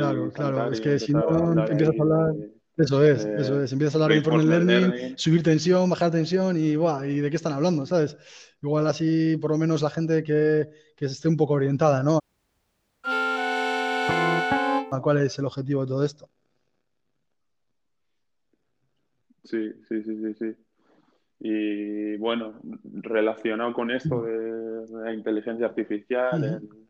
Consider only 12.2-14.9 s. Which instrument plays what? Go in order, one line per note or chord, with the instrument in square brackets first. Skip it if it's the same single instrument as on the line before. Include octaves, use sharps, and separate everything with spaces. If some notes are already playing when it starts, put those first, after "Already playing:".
[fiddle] C4 A4 [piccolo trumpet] F6
[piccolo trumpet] F#5
[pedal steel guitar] E3 F4
C#4 C5